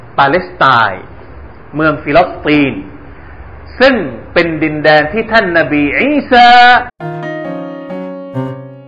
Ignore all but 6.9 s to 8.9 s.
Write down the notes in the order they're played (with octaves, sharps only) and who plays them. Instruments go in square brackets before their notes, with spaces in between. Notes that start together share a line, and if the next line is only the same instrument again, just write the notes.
[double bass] D#3 [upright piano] F4
[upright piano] D#4
[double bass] F3 [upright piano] C#4
[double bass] F#3 [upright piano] C#4
[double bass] C3